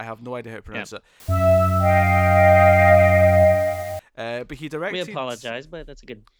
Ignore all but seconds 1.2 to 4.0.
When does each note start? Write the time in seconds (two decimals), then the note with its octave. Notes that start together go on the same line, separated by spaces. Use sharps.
1.28 F#2 E5
1.80 D#5 F5 G5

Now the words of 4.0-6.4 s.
Uh, but he directed. we apologize, but that's a good.